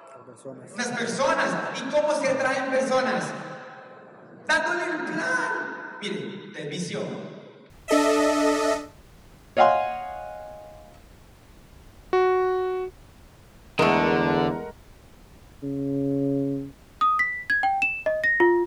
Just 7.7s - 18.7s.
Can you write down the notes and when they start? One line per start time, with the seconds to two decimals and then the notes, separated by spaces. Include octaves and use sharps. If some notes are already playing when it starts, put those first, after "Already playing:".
7.88 D4 A4 D#5 E5
9.57 C#5 D#5 F5 F#5 G#5 C6
12.13 F#4
13.79 E2 D3 G#3 A3 A#4 F#5
15.63 C#3
17.01 D#6
17.19 B6
17.50 G#6
17.63 G5
17.82 E7
18.06 D#5
18.24 A#6
18.40 F4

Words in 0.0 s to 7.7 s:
las personas. ¿Y cómo se atraen personas? Dándole el plan. Mire, televisión.